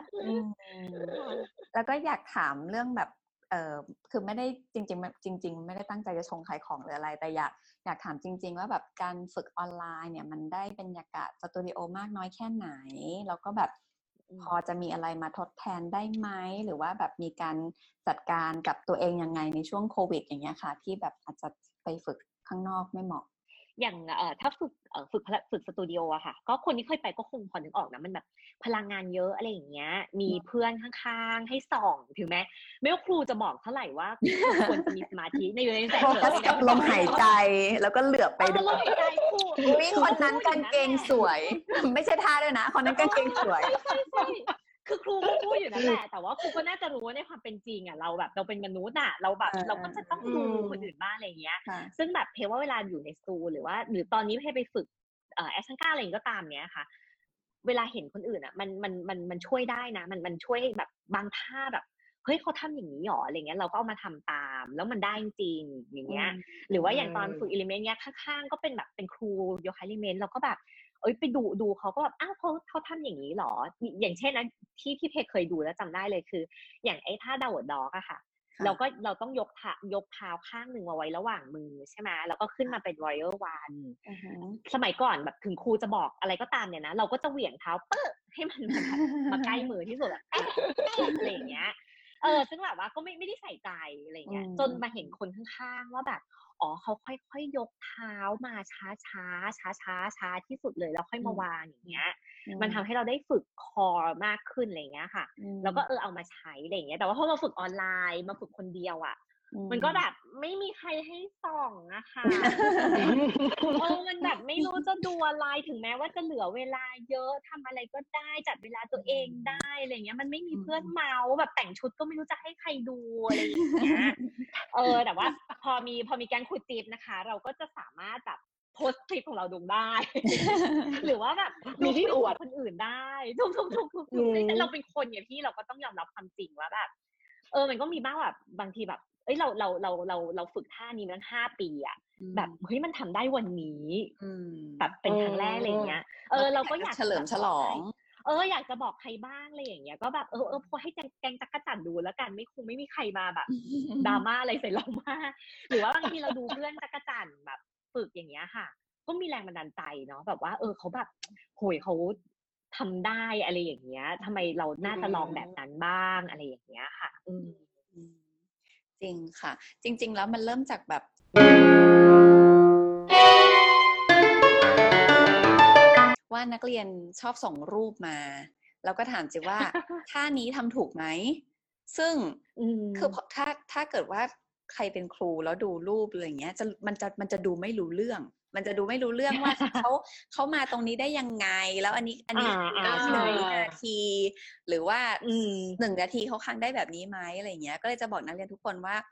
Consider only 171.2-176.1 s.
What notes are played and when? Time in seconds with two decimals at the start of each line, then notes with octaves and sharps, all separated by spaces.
171.36 F3 G#3 C#4
173.11 F#4 G4 B4 D#5
173.48 C6
174.09 F4
174.22 A4
174.42 C#5
174.62 G2
174.77 A3
174.92 F#3
175.08 D4
175.26 G3
175.43 A2
175.59 A5
175.75 D5
175.97 B3